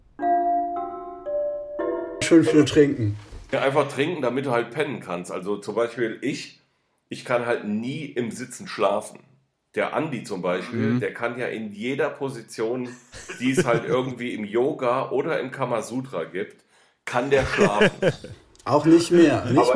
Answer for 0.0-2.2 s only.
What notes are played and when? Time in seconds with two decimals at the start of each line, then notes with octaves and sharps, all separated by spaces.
0.19 D4 F4 F5
0.76 F#4 G5 E6
1.26 D5
1.79 E4 F4 G4 B4 D#5 E5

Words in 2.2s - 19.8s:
schön viel trinken. Ja, einfach trinken, damit du halt pennen kannst. Also zum Beispiel ich, ich kann halt nie im Sitzen schlafen. Der Andi zum Beispiel, der kann ja in jeder Position, die es halt irgendwie im Yoga oder im Kamasutra gibt, kann der schlafen. Auch nicht mehr. Nicht Aber